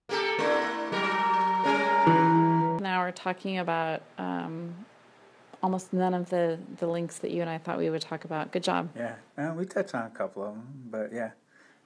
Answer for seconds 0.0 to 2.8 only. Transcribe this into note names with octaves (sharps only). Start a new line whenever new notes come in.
A#3 G4 A4
A3 D4 E4
F#3 A#4
G3 C#4 A#4
E3